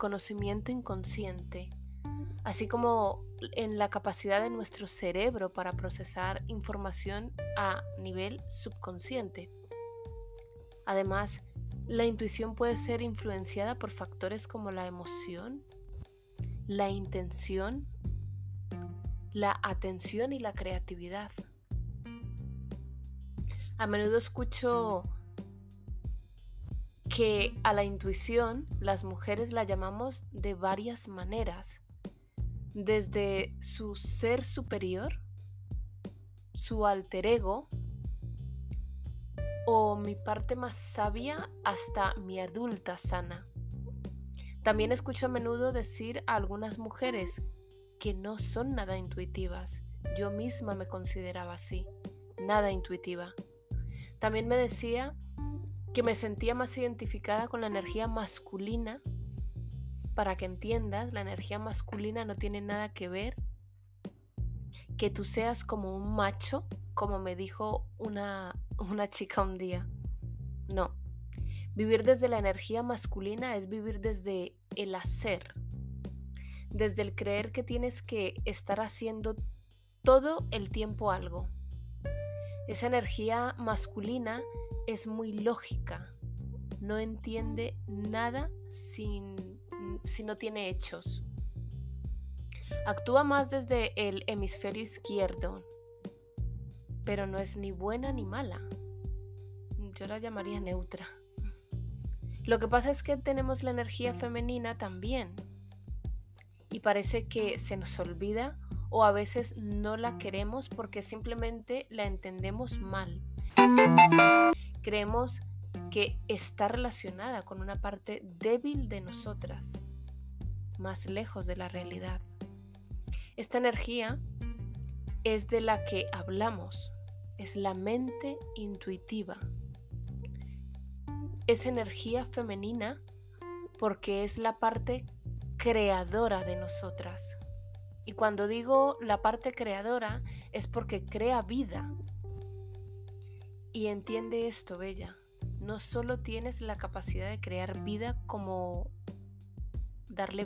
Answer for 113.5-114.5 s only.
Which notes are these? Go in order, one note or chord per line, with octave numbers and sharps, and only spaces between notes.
B3 G4 B4
A4 C5
E3
F5 A5
E4
D5 F5